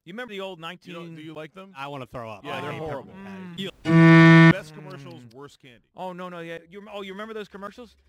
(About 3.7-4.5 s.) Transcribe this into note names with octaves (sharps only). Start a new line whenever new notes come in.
E3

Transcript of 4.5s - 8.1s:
Best commercials, worst candy. Oh no no yeah you oh you remember those commercials?